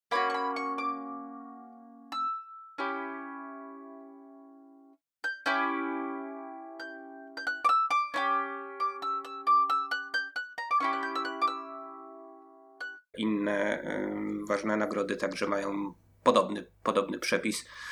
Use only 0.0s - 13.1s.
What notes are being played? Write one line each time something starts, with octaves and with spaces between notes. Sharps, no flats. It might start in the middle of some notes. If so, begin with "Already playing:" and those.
A#3 C#4 F#4 B5
C#6
B5
C#6
D6
E6
C#4 E4 G4
G6
C#4 E4 G4 G6
G6
G6
F#6
D6
E6
D6
C#4 E4 G4
D6
E6
E6
D6
E6
F#6
G6
F#6
A#5
D6
C#4 E4 G4 C#6
F#6
G6
E6
F#6
D6
E6
F#6